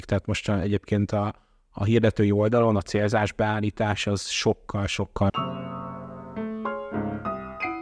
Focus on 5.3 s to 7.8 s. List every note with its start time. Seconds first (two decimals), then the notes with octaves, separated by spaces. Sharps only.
5.34 F#1 C3 C#6 D#6 E6 F7
6.36 A3
6.65 G#4 C#5 C6 F6
6.91 C#2 G#2 C#3 A3
7.25 C2 D#6
7.60 E4 F#5 C7 D7 D#7